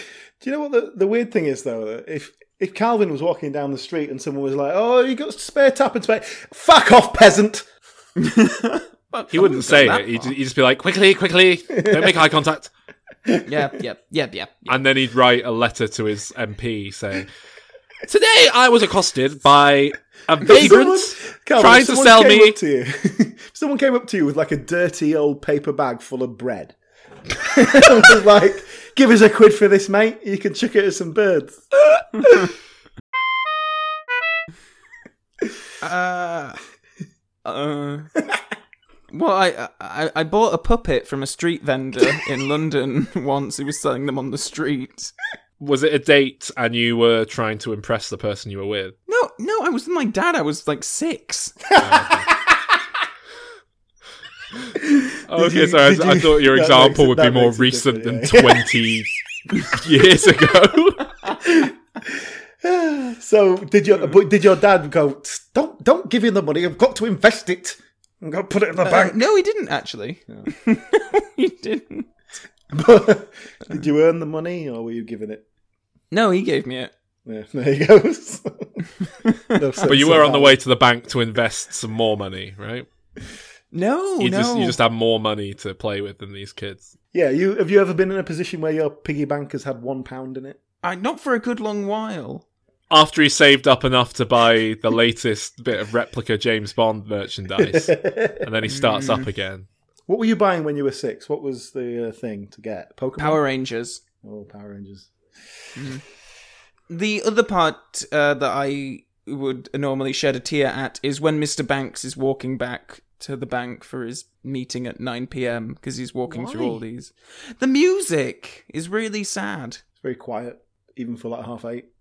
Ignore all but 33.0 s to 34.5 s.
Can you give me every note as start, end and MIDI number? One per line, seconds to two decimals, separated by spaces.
33.13 33.42 84
33.46 33.97 75
34.09 34.18 71
34.21 34.39 76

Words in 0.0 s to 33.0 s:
Do you know what the, the weird thing is though? That If if Calvin was walking down the street and someone was like, "Oh, you got spare tap and spare," fuck off, peasant. He wouldn't say it. He'd, he'd just be like, "Quickly, quickly, don't make eye contact." Yep, yep, yep, yep. And then he'd write a letter to his MP saying, "Today I was accosted by a vagrant Someone- Calvin, trying if to someone sell came me." up to you. someone came up to you with like a dirty old paper bag full of bread. and was like, "Give us a quid for this, mate. You can chuck it at some birds."